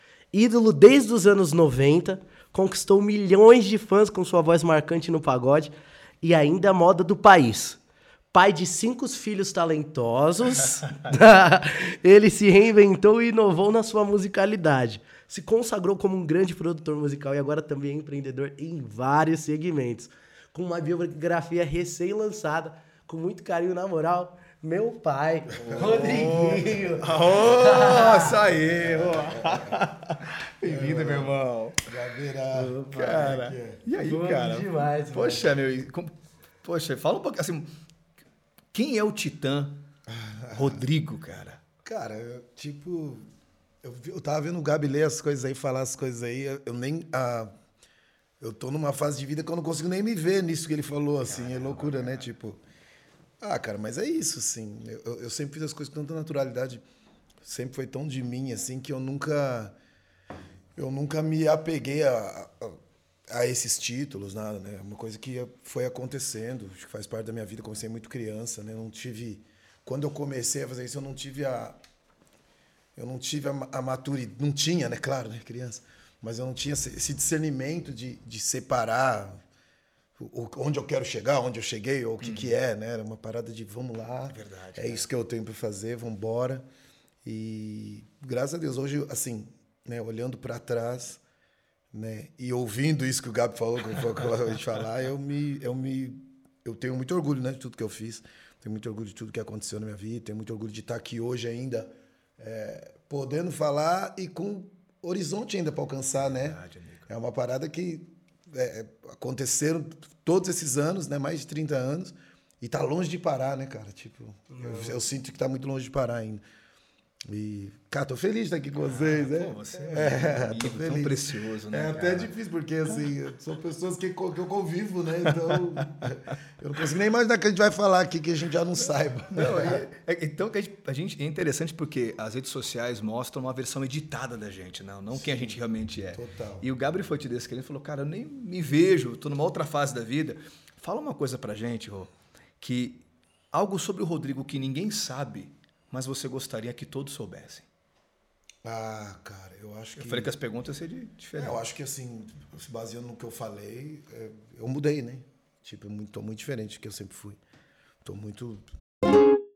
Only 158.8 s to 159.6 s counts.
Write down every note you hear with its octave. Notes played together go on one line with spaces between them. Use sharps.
C#4 D4 F4 G#4 C5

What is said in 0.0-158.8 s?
Ídolo desde os anos 90, conquistou milhões de fãs com sua voz marcante no pagode e ainda moda do país. Pai de cinco filhos talentosos, ele se reinventou e inovou na sua musicalidade. Se consagrou como um grande produtor musical e agora também é empreendedor em vários segmentos. Com uma biografia recém-lançada, com muito carinho, na moral, meu pai, oh. Rodriguinho. Oh, isso aí. Oh. Bem-vindo, meu irmão. Gabeira. Cara, e aí, Bom cara? demais. Poxa, mano. meu, poxa, fala um pouco assim, quem é o Titã Rodrigo, cara? Cara, eu, tipo, eu, eu tava vendo o Gabi ler as coisas aí, falar as coisas aí, eu, eu nem... Ah, eu tô numa fase de vida que eu não consigo nem me ver nisso que ele falou, assim, Caramba, é loucura, né? Tipo... Ah, cara, mas é isso, assim. Eu, eu sempre fiz as coisas com tanta naturalidade. Sempre foi tão de mim, assim, que eu nunca. Eu nunca me apeguei a, a, a esses títulos, nada, né? Uma coisa que foi acontecendo, que faz parte da minha vida. comecei muito criança, né? Não tive. Quando eu comecei a fazer isso, eu não tive a. Eu não tive a, a maturidade. Não tinha, né? Claro, né? Criança. Mas eu não tinha esse discernimento de, de separar onde eu quero chegar, onde eu cheguei, ou o que, uhum. que é, né? Era uma parada de vamos lá. É verdade. É, isso que eu tenho para fazer, vamos embora. E graças a Deus, hoje, assim, né, olhando para trás, né, e ouvindo isso que o Gabi falou, como foi a gente falar, eu me, eu me, eu tenho muito orgulho, né, de tudo que eu fiz. Tenho muito orgulho de tudo que aconteceu na minha vida. Tenho muito orgulho de estar aqui hoje ainda, é, podendo falar e com horizonte ainda para alcançar, né? Verdade, é uma parada que é, aconteceram todos esses anos, né? Mais de 30 anos. E tá longe de parar, né, cara? Tipo, eu, eu, sinto que tá muito longe de parar ainda. E, cara, tô feliz de estar aqui com vocês, ah, né? Pô, você é, é tô feliz. tão precioso, né? É até cara? difícil, porque assim, são pessoas que, que eu convivo, né? Então, eu não consigo nem imaginar que a gente vai falar aqui que a gente já não saiba. Não, é, é, então, a gente, a gente, é interessante porque as redes sociais mostram uma versão editada da gente, não, não Sim, quem a gente realmente é. Total. E o Gabriel foi te desse que ele falou, cara, eu nem me vejo, tô numa outra fase da vida. Fala uma coisa pra gente, Rô, que algo sobre o Rodrigo que ninguém sabe mas você gostaria que todos soubessem? Ah, cara, eu acho que. Eu falei que as perguntas seriam diferentes. É, eu acho que, assim, se baseando no que eu falei, é, eu mudei, né? Tipo, eu tô muito diferente do que eu sempre fui. Tô muito.